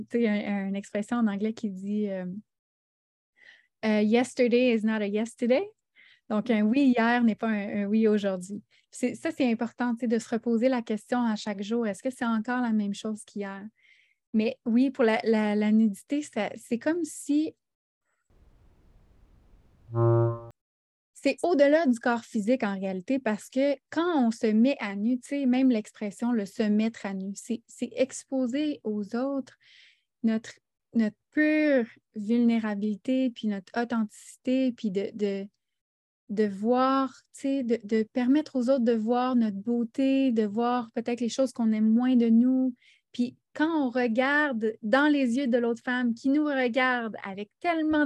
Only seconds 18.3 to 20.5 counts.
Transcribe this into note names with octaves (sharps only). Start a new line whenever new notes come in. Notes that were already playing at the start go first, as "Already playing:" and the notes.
A#2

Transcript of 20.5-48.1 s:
c'est au-delà du corps physique en réalité parce que quand on se met à nu, même l'expression le se mettre à nu, c'est exposer aux autres notre, pure vulnérabilité, puis notre authenticité, puis de voir, de, de permettre aux autres de voir notre beauté, de voir peut-être les choses qu'on aime moins de nous. Puis quand on regarde dans les yeux de l'autre femme qui nous regarde avec tellement